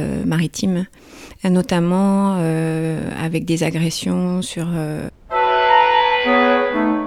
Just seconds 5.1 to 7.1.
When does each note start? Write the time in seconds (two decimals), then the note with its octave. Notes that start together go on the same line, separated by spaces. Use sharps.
5.31 A2 F#4 B4 C#5 E5 A5
5.69 A#5
6.26 B3 G#4 C#5
6.73 A3 D#4